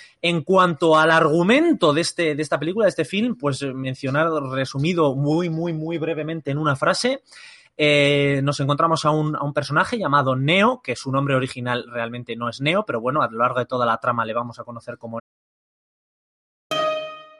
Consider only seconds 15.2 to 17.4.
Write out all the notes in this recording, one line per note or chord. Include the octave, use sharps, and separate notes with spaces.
D#5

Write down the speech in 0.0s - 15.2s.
En cuanto al argumento de, este, de esta película, de este film, pues mencionar resumido muy, muy, muy brevemente en una frase. Eh, nos encontramos a un, a un personaje llamado Neo, que su nombre original realmente no es Neo, pero bueno, a lo largo de toda la trama le vamos a conocer como